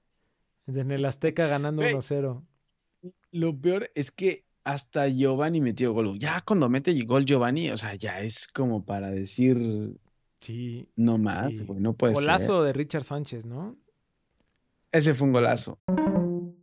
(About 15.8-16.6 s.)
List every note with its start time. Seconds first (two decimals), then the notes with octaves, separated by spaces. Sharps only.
15.88 F#3
15.97 D#4
16.07 G3
16.16 F3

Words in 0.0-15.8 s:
de en el Azteca ganando Güey. 1-0. Lo peor es que hasta Giovanni metió gol. Ya cuando mete gol Giovanni, o sea, ya es como para decir Sí. no más, Sí. güey, no puede ser. Golazo de Richard Sánchez, ¿no? Ese fue un golazo.